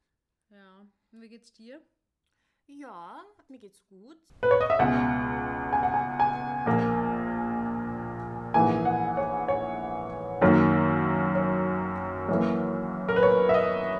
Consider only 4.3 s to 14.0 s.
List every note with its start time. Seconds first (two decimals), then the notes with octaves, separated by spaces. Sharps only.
4.43 B4
4.51 C#5
4.61 D#5
4.70 E5
4.79 C#2 B2 G#3 F#5
5.73 G#5
5.83 F#5
5.94 G#5
6.20 G#5
6.66 A#1 A#2 A#3
8.54 A#1 G#2 E3 A#3 G#5
8.85 F#5
9.17 C#5
9.48 C#5
10.41 F#2 D#3 F#3 A#3
11.35 C#5
12.29 F#2 E3 A#3
13.09 A#4
13.16 B4
13.23 C#5
13.49 E5
13.54 D#5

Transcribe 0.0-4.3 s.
ja, wie geht's dir? Ja, mir geht's gut.